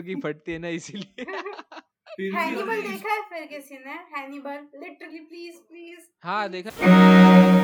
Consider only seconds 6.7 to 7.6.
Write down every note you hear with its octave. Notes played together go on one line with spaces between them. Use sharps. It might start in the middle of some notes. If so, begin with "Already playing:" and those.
F#3 C#4 D#4 A#4